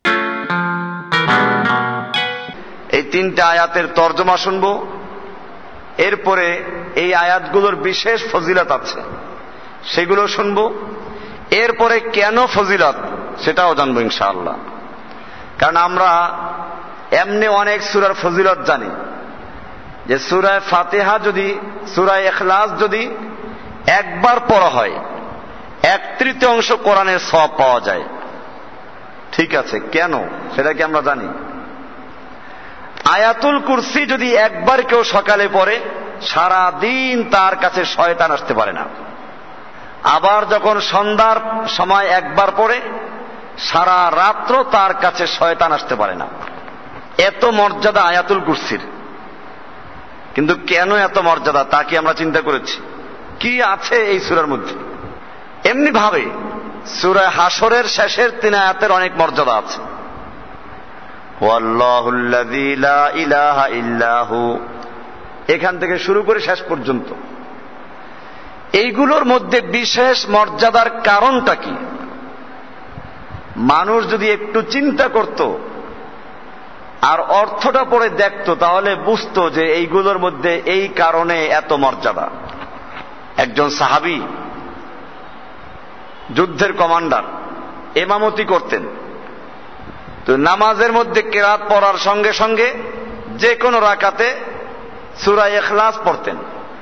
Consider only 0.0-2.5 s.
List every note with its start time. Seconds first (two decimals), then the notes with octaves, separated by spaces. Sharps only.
0.05 A3 C#4 F4
0.50 F3
1.12 E3 A#4
1.28 B2 G3 G#3 B3 D4
1.65 B2 A#3
2.14 B4 F#5 G#5